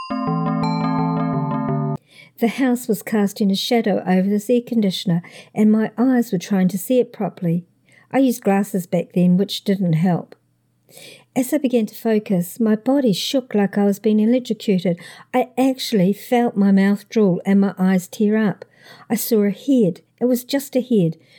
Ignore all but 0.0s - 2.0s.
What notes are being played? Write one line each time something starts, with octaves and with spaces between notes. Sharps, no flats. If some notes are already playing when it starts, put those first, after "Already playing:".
Already playing: C6
A3 C4
E3
A3 C4
E3 A5
A3 C4
E3
A3 C4
D3
A3 C4
D3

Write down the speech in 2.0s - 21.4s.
The house was casting a shadow over this air conditioner, and my eyes were trying to see it properly. I used glasses back then, which didn't help. As I began to focus, my body shook like I was being electrocuted. I actually felt my mouth drool and my eyes tear up. I saw a head. It was just a head,